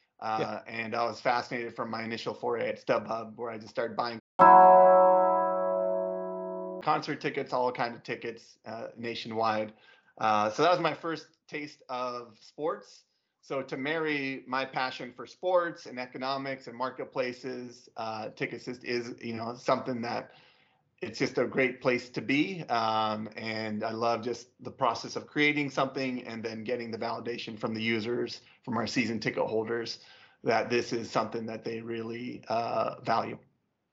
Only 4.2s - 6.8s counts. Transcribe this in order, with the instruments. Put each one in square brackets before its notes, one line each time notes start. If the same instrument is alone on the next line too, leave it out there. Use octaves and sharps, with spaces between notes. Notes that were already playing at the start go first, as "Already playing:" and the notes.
[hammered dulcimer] F#3 E4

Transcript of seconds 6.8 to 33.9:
concert tickets, all kind of tickets uh, nationwide. Uh, so that was my first taste of sports. So to marry my passion for sports and economics and marketplaces, uh, TiqAssist is you know something that it's just a great place to be. Um, and I love just the process of creating something and then getting the validation from the users, from our season ticket holders, that this is something that they really uh, value.